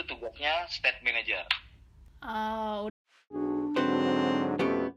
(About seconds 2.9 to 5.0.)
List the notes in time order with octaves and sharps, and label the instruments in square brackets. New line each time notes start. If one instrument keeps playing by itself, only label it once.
[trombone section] B1 F#4 G#4 [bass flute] D4
[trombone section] G#2 D3 F#3 [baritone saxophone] C4 [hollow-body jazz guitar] F#4 B4 C5
[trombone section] F2 B2 A3 [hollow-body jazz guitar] B3 C#4 G4